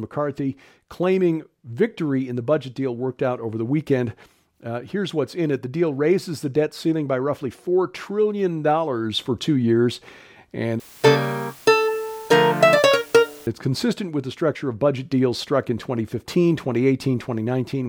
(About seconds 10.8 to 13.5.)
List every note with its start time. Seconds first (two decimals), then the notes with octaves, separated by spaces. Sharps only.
11.04 C#3 G3 A#3 A4
11.67 A4
12.30 D3 F3 A3 A#4
12.63 E5
12.73 D5
12.84 C#5
12.93 A#4
13.14 A#4